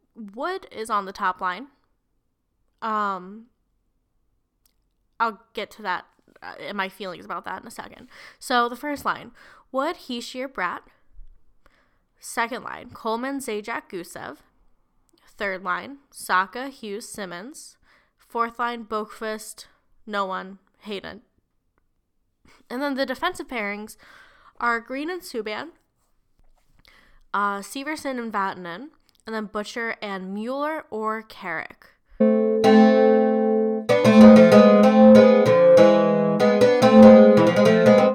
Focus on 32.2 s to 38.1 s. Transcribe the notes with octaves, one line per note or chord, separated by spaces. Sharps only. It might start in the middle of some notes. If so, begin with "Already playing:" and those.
Already playing: A3 C4
A3 C4
B3 D4
A3 C4
G#3 B3
F3 A3
G#3 B3
A3 C4
G#3 B3
D3 F3
E3 G#3
G#3 B3
B3 D4
A3 C4
G#3 B3
E3
F3
G#3
F3 A3
G#3 B3
C4